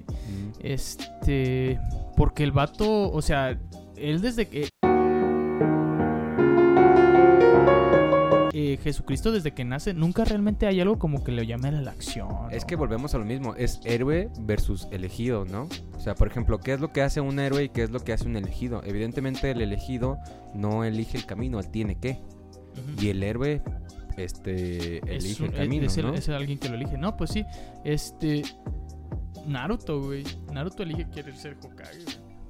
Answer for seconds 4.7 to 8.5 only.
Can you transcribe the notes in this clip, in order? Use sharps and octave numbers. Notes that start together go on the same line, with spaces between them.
D#2 F#4
D#2
D#3
D#2
C#3 F4
F4
C#2 F#4
F4
F3 F#4
A#4
C#2
C#5
D#3 C#5
C#5
D#3 C#5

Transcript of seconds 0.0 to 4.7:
Mm. Este. Porque el vato, o sea, él desde que.